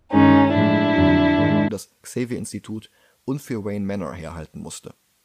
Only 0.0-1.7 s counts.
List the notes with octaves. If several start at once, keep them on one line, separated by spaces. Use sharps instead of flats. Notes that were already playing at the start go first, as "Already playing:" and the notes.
G2 D#3 G#3 C#4 D#4
A2 F3 G#3 D4 E4
F2 D3 F#3
G#2 D#3 G#3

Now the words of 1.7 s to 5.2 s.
das Xavier Institut und für Wayne Manor herhalten musste.